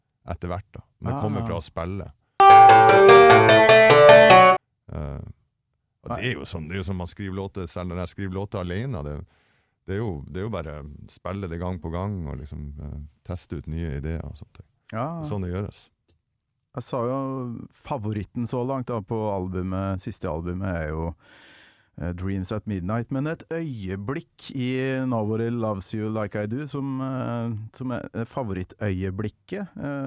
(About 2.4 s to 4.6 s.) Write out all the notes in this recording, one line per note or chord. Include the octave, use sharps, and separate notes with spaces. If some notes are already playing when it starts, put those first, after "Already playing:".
Already playing: G4
A2
A2
G3
A#3
A2
A3
A3
D3
A3
F#3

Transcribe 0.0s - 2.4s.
etter hvert. da. Men det kommer fra å spille.